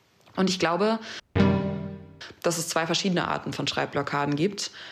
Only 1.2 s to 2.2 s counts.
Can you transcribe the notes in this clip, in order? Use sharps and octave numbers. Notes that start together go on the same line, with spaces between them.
F#2 C3 D#3 G3